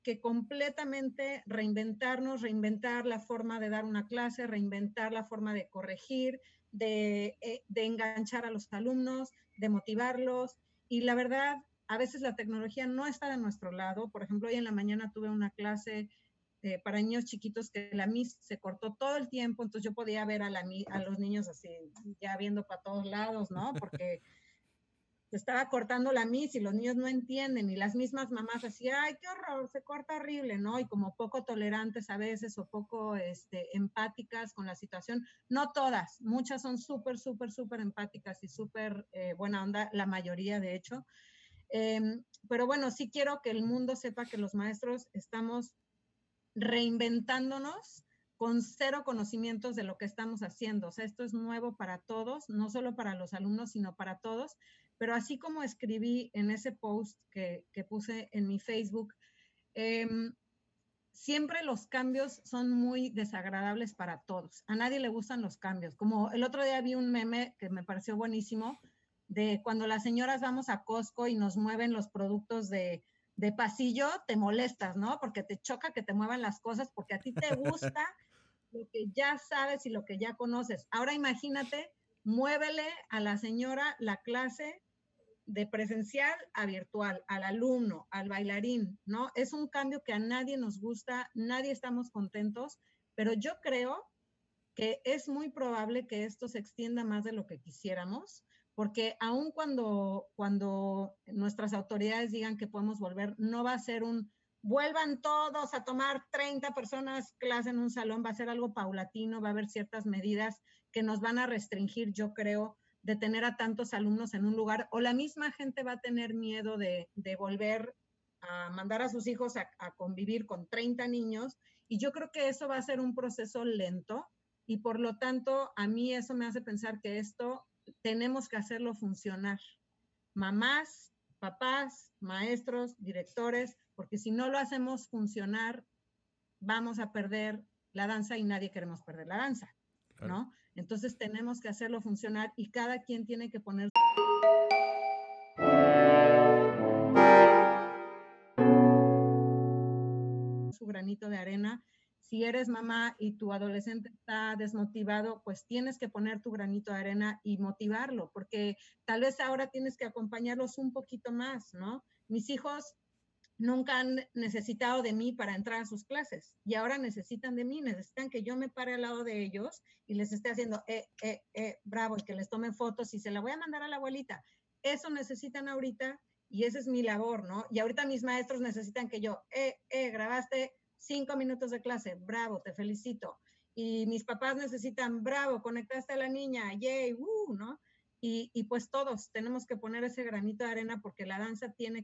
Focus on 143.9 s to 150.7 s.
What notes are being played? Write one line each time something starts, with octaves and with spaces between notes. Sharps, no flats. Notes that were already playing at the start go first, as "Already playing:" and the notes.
A#5
G#4
E5
G5
F2 D3 C#4 E5
B2 A4
A2 D3 C4
G3 F4 G#4 A#4
B2 C#4 A4